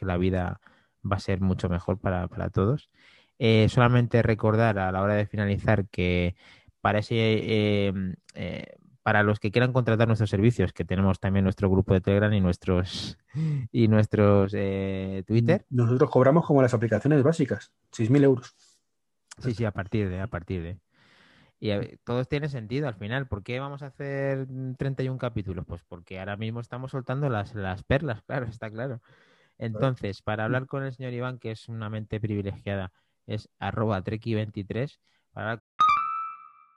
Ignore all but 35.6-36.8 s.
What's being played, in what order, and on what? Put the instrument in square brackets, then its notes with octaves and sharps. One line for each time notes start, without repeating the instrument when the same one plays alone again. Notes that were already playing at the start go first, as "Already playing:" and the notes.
[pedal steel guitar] D#6
D6
E6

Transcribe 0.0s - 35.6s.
que la vida va a ser mucho mejor para, para todos. Eh, solamente recordar a la hora de finalizar que para ese eh, eh, para los que quieran contratar nuestros servicios, que tenemos también nuestro grupo de Telegram y nuestros y nuestros eh, Twitter. Nosotros cobramos como las aplicaciones básicas, 6.000 euros. Sí, sí, a partir de, a partir de. Y a todo tiene sentido al final. ¿Por qué vamos a hacer 31 capítulos? Pues porque ahora mismo estamos soltando las, las perlas, claro, está claro. Entonces, para hablar con el señor Iván, que es una mente privilegiada, es arroba treki23. Para hablar